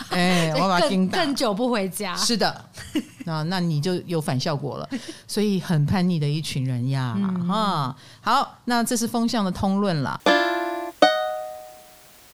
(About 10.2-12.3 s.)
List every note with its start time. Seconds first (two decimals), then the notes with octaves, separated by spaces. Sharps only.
10.26 D4 E4 F4
11.02 D#5 F#5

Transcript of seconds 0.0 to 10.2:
哎，我要把它撑大。更久不回家。是的。那那你就有反效果了，所以很叛逆的一群人呀，嗯、哈，好，那这是风向的通论啦。